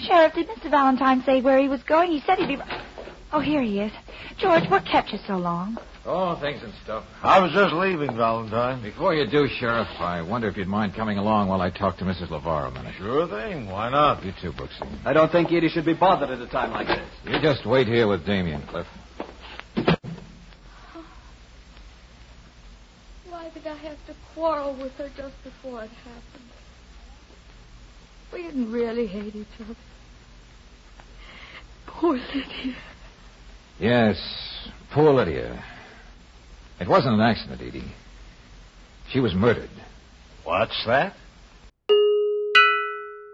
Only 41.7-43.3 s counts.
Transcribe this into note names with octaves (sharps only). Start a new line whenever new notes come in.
G#4
E6 F#6 B6 D#7 F7 F#7